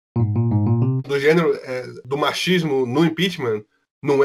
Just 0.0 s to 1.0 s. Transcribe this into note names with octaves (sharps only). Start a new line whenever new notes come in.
A#2
G#2
A#2
G#2
A#2
C3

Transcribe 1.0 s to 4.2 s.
do gênero, é, do machismo no impeachment, não